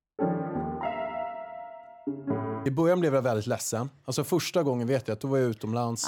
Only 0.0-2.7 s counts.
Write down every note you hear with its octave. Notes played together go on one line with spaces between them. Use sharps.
D#3 F3 G3 C#4 G4 A4
D#2
E5 F5 A#5
C#3
A2 C#4